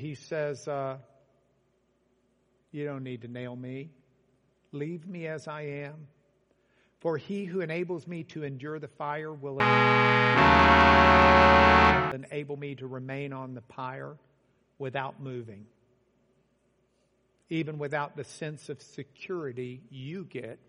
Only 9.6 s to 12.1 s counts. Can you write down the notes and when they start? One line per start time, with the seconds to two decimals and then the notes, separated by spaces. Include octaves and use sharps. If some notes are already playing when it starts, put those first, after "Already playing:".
Already playing: B2 G#3
10.34 D#2 C#3 F#3 A3